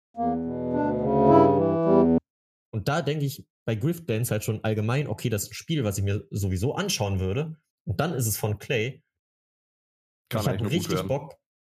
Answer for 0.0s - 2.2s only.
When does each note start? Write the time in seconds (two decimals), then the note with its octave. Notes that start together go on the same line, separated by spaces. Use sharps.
0.17 E2 A#3
0.45 B2
0.73 D2 D4
1.01 C#3
1.28 G2 E4
1.56 E3
1.85 E2 G3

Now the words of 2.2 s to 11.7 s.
Und da denke ich bei Griftlands halt schon allgemein, okay, das ist ein Spiel, was ich mir sowieso anschauen würde. Und dann ist es von Clay. Kann ich habe richtig Bock.